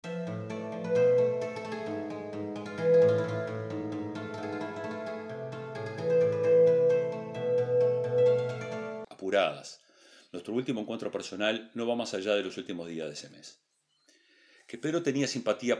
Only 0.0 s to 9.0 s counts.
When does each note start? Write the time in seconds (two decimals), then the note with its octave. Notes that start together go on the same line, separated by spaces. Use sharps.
0.04 F3 E5
0.27 A2
0.50 A3 D5
0.72 F3
0.84 B4
0.95 B2 C5
1.18 A3
1.41 A3 A4
1.56 A4
1.65 A3
1.72 G#4
1.86 G#2
2.10 G#3
2.33 G#2
2.56 G#3
2.66 F4
2.78 E3 G#4
2.94 G#4
3.02 A2
3.08 F4
3.18 E4
3.24 A2 F4
3.47 A2
3.70 G#2
3.92 G#2
4.15 A3 F4
4.34 G#2 A4
4.43 G#4
4.52 F4
4.60 A3 E4
4.76 E4
4.84 A3
4.91 F4
5.06 A3 G#4
5.29 C3
5.52 A3 F4
5.75 A2 G#4
5.86 G#4
5.98 E3 G#4
6.10 C5
6.21 A2 D5
6.32 B4
6.43 E3 C5
6.66 C3 B4
6.89 A3 C5
7.12 A3
7.34 B2 E5
7.58 B2
7.80 A3
8.04 B2
8.18 E5
8.26 A3 F5
8.38 F5
8.49 A3 F5
8.61 D5
8.71 A3 F5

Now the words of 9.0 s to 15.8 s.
apuradas, nuestro último encuentro personal no va más allá de los últimos días de ese mes. Que Pedro tenía simpatía